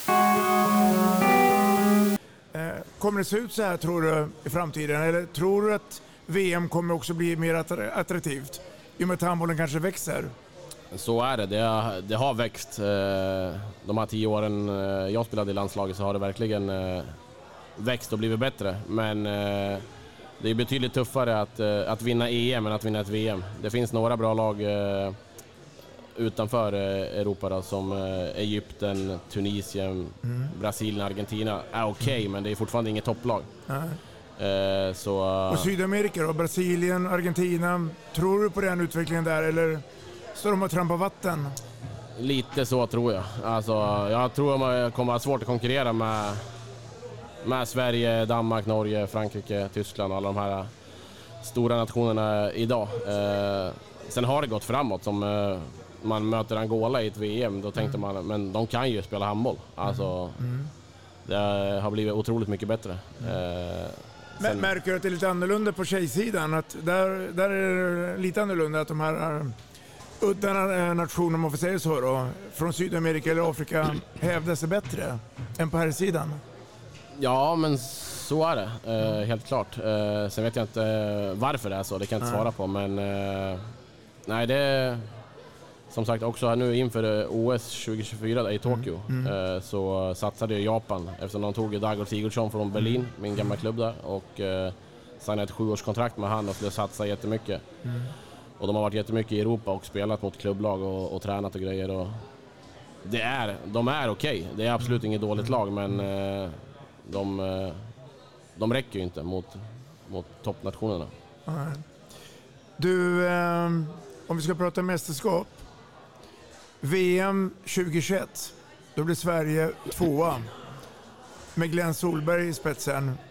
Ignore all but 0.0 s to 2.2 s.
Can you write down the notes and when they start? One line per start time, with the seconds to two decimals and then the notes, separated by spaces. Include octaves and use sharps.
0.08 G#3 F#4
0.37 G#3
0.65 F#3
0.93 F#3
1.21 B3 G4
1.49 G#3
1.77 G#3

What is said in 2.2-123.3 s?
Eh, kommer det se ut så här tror du i framtiden? Eller tror du att VM kommer också bli mer attraktivt? I och med att handbollen kanske växer? Så är det. Det har, det har växt. Eh, de här tio åren eh, jag spelade i landslaget så har det verkligen växt och blivit bättre. Men det är betydligt tuffare att, att vinna EM än att vinna ett VM. Det finns några bra lag utanför Europa då, som Egypten, Tunisien, mm. Brasilien, Argentina är okej, okay, mm. men det är fortfarande inget topplag. Nej. Så, och Sydamerika då? Brasilien, Argentina. Tror du på den utvecklingen där eller? Står de och trampar vatten? Lite så tror jag. Alltså, jag tror att man kommer att ha svårt att konkurrera med, med Sverige, Danmark, Norge, Frankrike, Tyskland och alla de här stora nationerna idag. Eh, sen har det gått framåt. Som eh, man möter Angola i ett VM, då tänkte mm. man men de kan ju spela handboll. Alltså, mm. Det har blivit otroligt mycket bättre. Eh, sen... Märker du att det är lite annorlunda på tjejsidan? Att där, där är det lite annorlunda att de här udda eh, nationer, om man får säga så då, från Sydamerika eller Afrika hävdar sig bättre än på här sidan? Ja, men så är det. Eh, helt klart. Eh, sen vet jag inte eh, varför det är så, det kan jag inte svara på. Men eh, nej, det... Som sagt, också här nu inför eh, OS 2024 i Tokyo mm. Mm. så satsade Japan eftersom de tog Dago Sigurdsson från Berlin, mm. min gamla klubb där, och signade ett sjuårskontrakt med han och skulle satsa jättemycket. Mm. Och de har varit jättemycket i Europa och spelat mot klubblag och, och tränat och grejer. Och det är, de är okej. Okay. Det är absolut inget dåligt lag men eh, de, eh, de räcker ju inte mot, mot toppnationerna. Du, eh, om vi ska prata mästerskap. VM 2021, då blir Sverige tvåa med Glenn Solberg i spetsen.